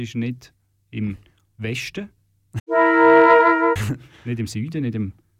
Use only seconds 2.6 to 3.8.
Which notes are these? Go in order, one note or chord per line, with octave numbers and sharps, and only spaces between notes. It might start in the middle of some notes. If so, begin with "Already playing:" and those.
E4 A#4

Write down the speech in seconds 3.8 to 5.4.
nicht im Süden, nicht im